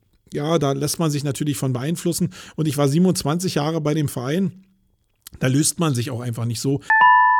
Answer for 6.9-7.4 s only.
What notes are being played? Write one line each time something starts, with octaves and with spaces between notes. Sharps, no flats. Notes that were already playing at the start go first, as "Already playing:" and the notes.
Already playing: A5 A6
B5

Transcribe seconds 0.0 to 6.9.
Ja, da lässt man sich natürlich von beeinflussen. Und ich war 27 Jahre bei dem Verein da löst man sich auch einfach nicht so.